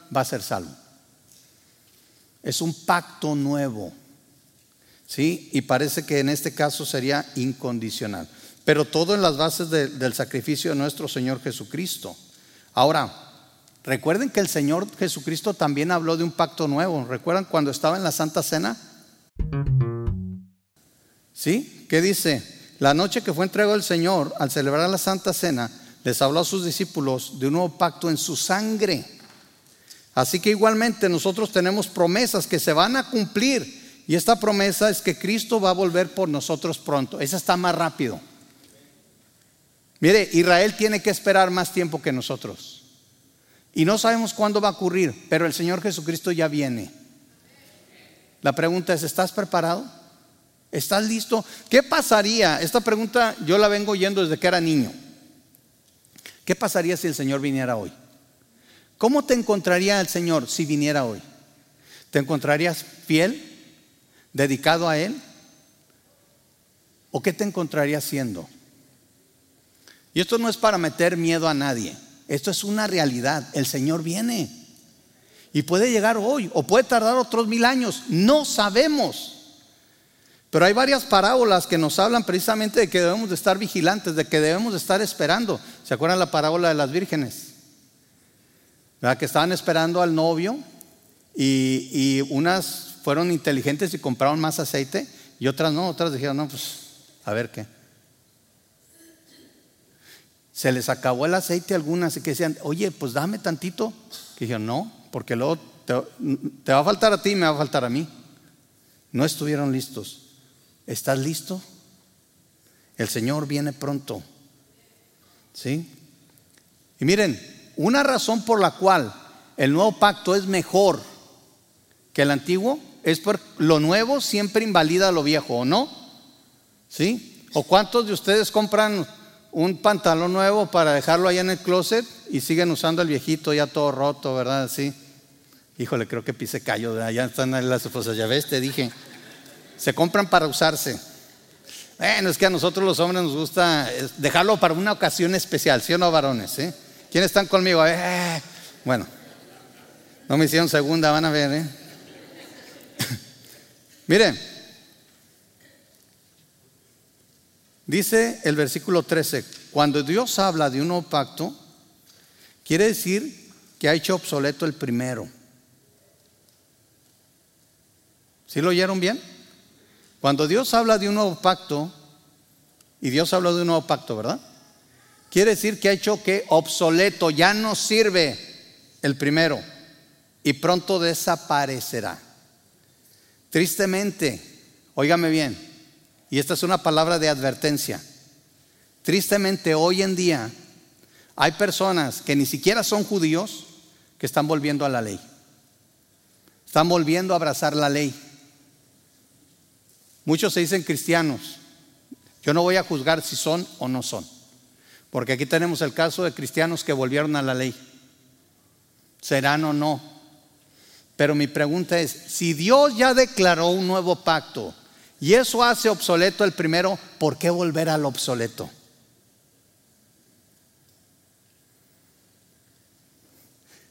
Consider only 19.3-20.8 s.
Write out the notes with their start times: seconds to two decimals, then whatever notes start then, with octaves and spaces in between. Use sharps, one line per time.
19.39 D#3
19.52 C#3
19.66 C3
19.80 A#2
20.07 F#2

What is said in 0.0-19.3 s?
va a ser salvo. Es un pacto nuevo. ¿Sí? Y parece que en este caso sería incondicional. Pero todo en las bases del sacrificio de nuestro Señor Jesucristo. Ahora, recuerden que el Señor Jesucristo también habló de un pacto nuevo. ¿Recuerdan cuando estaba en la Santa Cena?